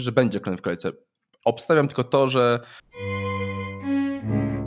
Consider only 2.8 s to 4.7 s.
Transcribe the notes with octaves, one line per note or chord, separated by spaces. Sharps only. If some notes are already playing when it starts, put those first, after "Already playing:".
G2 B4 C6
C#4
C#2 A2